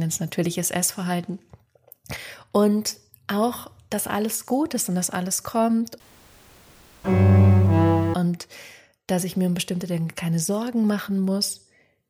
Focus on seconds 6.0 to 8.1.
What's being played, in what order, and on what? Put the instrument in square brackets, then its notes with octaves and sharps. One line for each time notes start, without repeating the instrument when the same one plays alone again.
[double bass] G2 F#3
E3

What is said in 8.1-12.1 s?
und dass ich mir um bestimmte Dinge keine Sorgen machen muss.